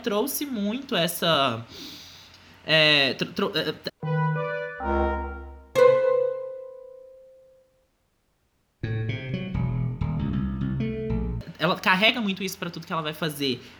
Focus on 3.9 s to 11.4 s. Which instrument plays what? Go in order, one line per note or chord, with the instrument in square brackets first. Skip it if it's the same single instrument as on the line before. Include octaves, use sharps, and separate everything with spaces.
[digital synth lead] D#3 [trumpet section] B4
[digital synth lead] B4 [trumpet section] D5
[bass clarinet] C#2 [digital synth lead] C4 [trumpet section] A#4
[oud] B4 C5
[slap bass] A2
C3
F#3
E1
D#1
C#2
C2
C2
A3
A#1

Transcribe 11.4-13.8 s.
ela carrega muito isso pra tudo que ela vai fazer.